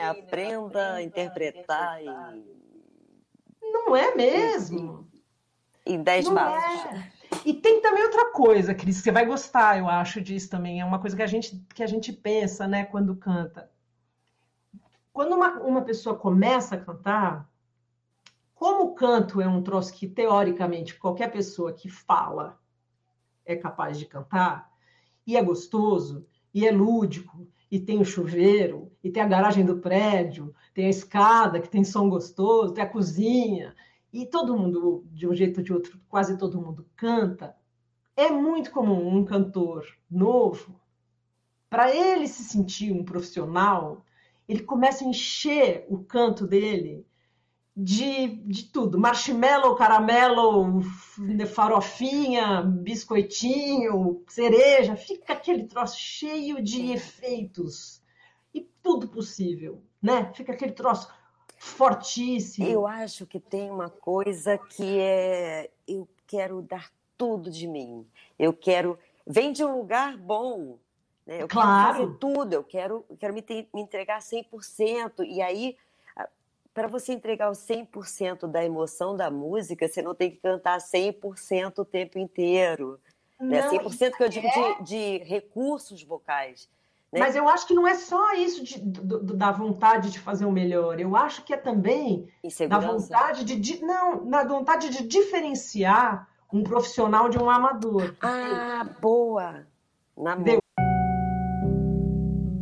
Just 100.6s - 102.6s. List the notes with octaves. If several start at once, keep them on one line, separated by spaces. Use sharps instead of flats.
D2 C3 F#3 F#5
C2 C3 E3 G3
F#3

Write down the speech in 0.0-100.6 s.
Assim, Aprenda a interpretar, interpretar e. Não é mesmo. Em dez bases. É. E tem também outra coisa, Cris, você vai gostar, eu acho, disso também. É uma coisa que a gente, que a gente pensa, né, quando canta. Quando uma, uma pessoa começa a cantar, como o canto é um troço que, teoricamente, qualquer pessoa que fala é capaz de cantar, e é gostoso, e é lúdico, e tem o chuveiro, e tem a garagem do prédio, tem a escada que tem som gostoso, tem a cozinha, e todo mundo, de um jeito ou de outro, quase todo mundo canta. É muito comum um cantor novo, para ele se sentir um profissional, ele começa a encher o canto dele de, de tudo: marshmallow, caramelo, farofinha, biscoitinho, cereja. Fica aquele troço cheio de efeitos e tudo possível, né? Fica aquele troço fortíssimo. Eu acho que tem uma coisa que é: eu quero dar tudo de mim. Eu quero. Vem de um lugar bom. Né? Eu claro. quero fazer tudo, eu quero, eu quero me, te, me entregar 100%. E aí para você entregar o 100% da emoção da música, você não tem que cantar 100% o tempo inteiro. Né? Não, né? 100% que eu digo é... de, de, recursos vocais. Né? Mas eu acho que não é só isso de, da vontade de fazer o melhor. Eu acho que é também da vontade de, não, na vontade de diferenciar um profissional de um amador. Ah, boa. Na Entendeu?